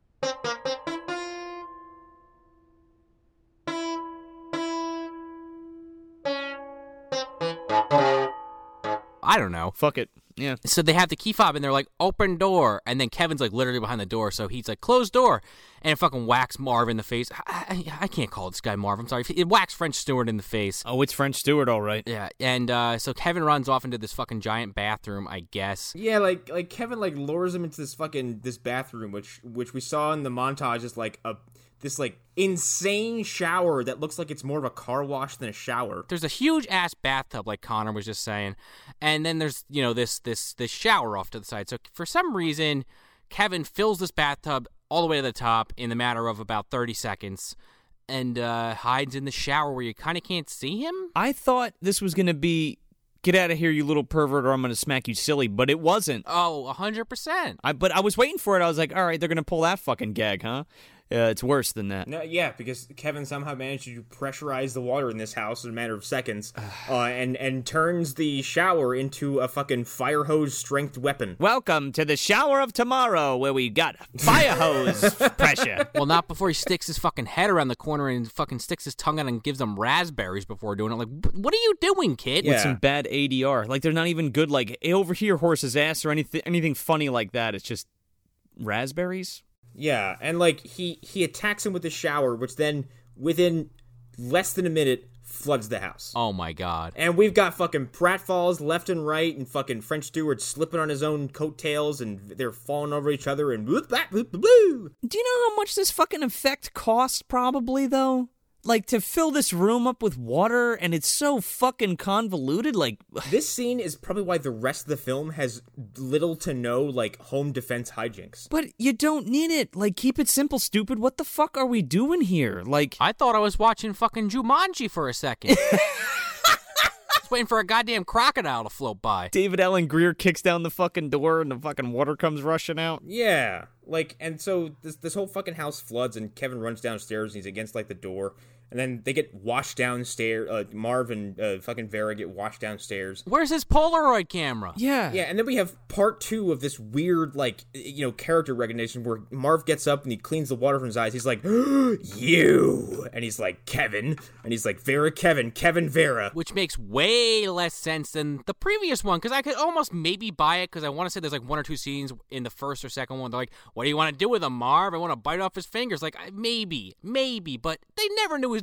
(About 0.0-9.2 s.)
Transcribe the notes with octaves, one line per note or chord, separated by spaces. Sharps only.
C4
A#3
C4
E4
F4
E4
E4
C#4
C4
E3
G#2
C#3
C3
G#2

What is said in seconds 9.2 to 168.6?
I don't know. Fuck it. Yeah. So they have the key fob and they're like open door, and then Kevin's like literally behind the door, so he's like closed door, and it fucking whacks Marv in the face. I, I, I can't call this guy Marv. I'm sorry. It whacks French Stewart in the face. Oh, it's French Stewart, all right. Yeah, and uh, so Kevin runs off into this fucking giant bathroom, I guess. Yeah, like like Kevin like lures him into this fucking this bathroom, which which we saw in the montage is like a this like insane shower that looks like it's more of a car wash than a shower. there's a huge ass bathtub like Connor was just saying, and then there's you know this this this shower off to the side. So for some reason, Kevin fills this bathtub all the way to the top in the matter of about 30 seconds, and uh, hides in the shower where you kind of can't see him. I thought this was going to be get out of here, you little pervert, or I'm going to smack you silly, but it wasn't. Oh, 100%. I but I was waiting for it. I was like, all right, they're going to pull that fucking gag, huh? Uh, it's worse than that. No, yeah, because Kevin somehow managed to pressurize the water in this house in a matter of seconds, uh, and and turns the shower into a fucking fire hose strength weapon. Welcome to the shower of tomorrow, where we got fire hose pressure. Well, not before he sticks his fucking head around the corner and fucking sticks his tongue out and gives them raspberries before doing it. Like, what are you doing, kid? Yeah. Some bad ADR. Like they're not even good. Like "Hey, over here, horse's ass, or anything, anything funny like that. It's just raspberries. Yeah, and like he he attacks him with the shower, which then within less than a minute floods the house. Oh my god. And we've got fucking pratfalls left and right, and fucking French Stewart slipping on his own coattails, and they're falling over each other, and whoop, blah, whoop, blah, blah. Do you know how much this fucking effect cost Probably though. Like to fill this room up with water, and it's so fucking convoluted. Like, This scene is probably why the rest of the film has little to no like home defense hijinks. but you don't need it. Like, keep it simple, stupid. What the fuck are we doing here? Like, I thought I was watching fucking Jumanji for a second. Waiting for a goddamn crocodile to float by. David Alan Grier kicks down the fucking door, and the fucking water comes rushing out. Yeah, like, and so this this whole fucking house floods, and Kevin runs downstairs, and he's against like the door, and then they get washed downstairs. Uh, Marv and uh, fucking Vera get washed downstairs. Where's his Polaroid camera? Yeah, Yeah, and then we have part two of this weird, like, you know, character recognition where Marv gets up and he cleans the water from his eyes. He's like, you! And he's like, Kevin. And he's like, Vera, Kevin, Kevin, Vera. Which makes way less sense than the previous one, because I could almost maybe buy it, because I want to say there's like one or two scenes in the first or second one. They're like, "What do you want to do with him, Marv? I want to bite off his fingers." Like, maybe, maybe, but they never knew his